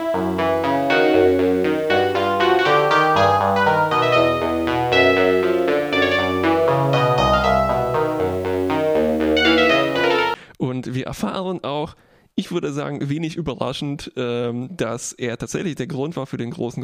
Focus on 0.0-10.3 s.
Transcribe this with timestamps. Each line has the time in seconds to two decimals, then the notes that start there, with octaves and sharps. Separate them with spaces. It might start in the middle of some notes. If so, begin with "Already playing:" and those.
Already playing: E4
0.14 F#2
0.38 E3
0.64 C#3
0.90 D#3 F#4
1.14 F#2
1.39 F#2
1.64 D#3
1.90 G2 F#4
2.15 G2 F4
2.40 F3 F#4
2.59 F#4
2.65 D3 G4
2.91 D#3 G4
3.15 G2 G#4
3.41 G2
3.56 B4
3.66 D#3 A#4
3.91 B2 D#5
4.02 E5
4.12 E2 D#5
4.41 E2
4.67 B2
4.92 F#2 E5
5.16 F#2
5.43 F3
5.68 D3
5.92 F#2 D5
6.02 C#5
6.11 D5
6.18 F#2
6.43 E3
6.68 C#3
6.93 B2 D#5
7.18 C2 D#5
7.33 F5
7.43 C2 E5
7.69 B2
7.94 D#3
8.19 F#2
8.45 F#2
8.70 D#3
8.95 D#2
9.20 D#2
9.37 F#5
9.45 E3 F5
9.58 E5
9.69 C#3 D#5
9.95 F2 B4
10.04 A#4
10.10 A4
10.18 A#4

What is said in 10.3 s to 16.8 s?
Und wir erfahren auch, ich würde sagen, wenig überraschend, ähm, dass er tatsächlich der Grund war für den großen,